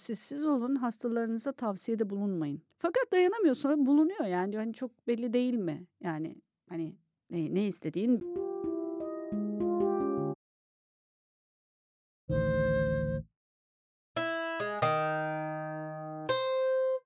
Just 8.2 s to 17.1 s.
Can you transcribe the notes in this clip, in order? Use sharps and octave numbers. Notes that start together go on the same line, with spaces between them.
F4
G4
E4
D#5
G#3
F4
G4
C#4
D3
A1 D2 D#3 C5
E4
G#3
D#3
C5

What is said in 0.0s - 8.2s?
siz siz olun hastalarınıza tavsiyede bulunmayın. Fakat dayanamıyor sonra bulunuyor yani diyor hani çok belli değil mi? Yani hani ne, ne istediğin